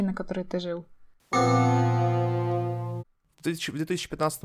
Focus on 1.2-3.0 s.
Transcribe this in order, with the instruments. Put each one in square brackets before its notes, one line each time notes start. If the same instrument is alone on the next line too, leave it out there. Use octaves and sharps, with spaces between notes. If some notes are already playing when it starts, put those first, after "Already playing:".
[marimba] A#2 [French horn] F3 [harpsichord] B3 C4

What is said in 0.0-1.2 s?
на которые ты жил?